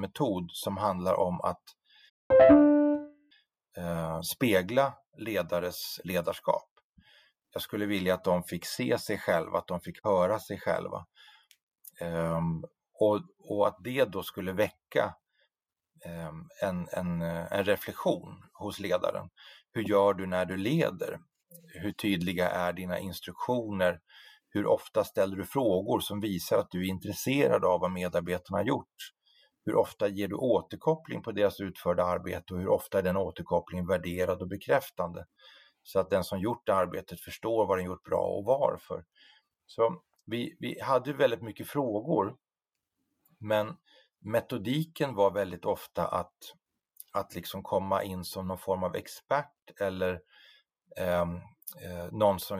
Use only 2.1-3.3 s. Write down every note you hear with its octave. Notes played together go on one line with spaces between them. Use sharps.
C5
E5
D4